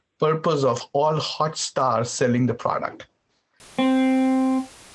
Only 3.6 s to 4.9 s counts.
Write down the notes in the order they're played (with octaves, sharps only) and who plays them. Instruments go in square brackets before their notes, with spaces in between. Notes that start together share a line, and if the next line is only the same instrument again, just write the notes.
[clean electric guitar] C4